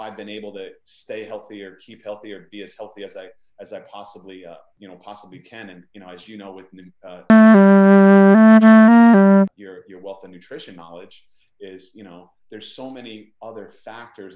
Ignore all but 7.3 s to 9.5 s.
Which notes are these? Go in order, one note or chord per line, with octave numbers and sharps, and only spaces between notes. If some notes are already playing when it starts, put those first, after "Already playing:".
Already playing: A3
G3
A3
A3
A#3
G3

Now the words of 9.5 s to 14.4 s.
your your wealth of nutrition knowledge, is you know there's so many other factors